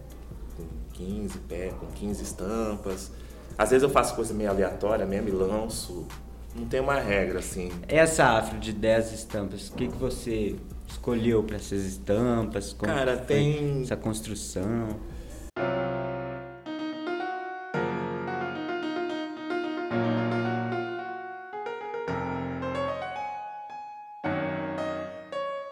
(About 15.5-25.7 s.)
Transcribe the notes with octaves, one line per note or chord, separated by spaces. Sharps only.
C2 C3 F#3 F4
D#4
D#4
D#4
F4
F#4
F#2 C#3 F3 A#3 A#4
F#4
F4
D#4
F4
D#4
F4
D#4
D#4
F4
D#4
F4
A#1 A#2 F#3 A#3 F4
D#4
F4
F4
F#4
F4
F#4
G#4
A#4
G#4
A#4
F1 F2 C3 A#4
C5
C#5
D#5
F#5
G#5
G#5
G#1 F#2 D#3 F#3 F#5
D#5
C#5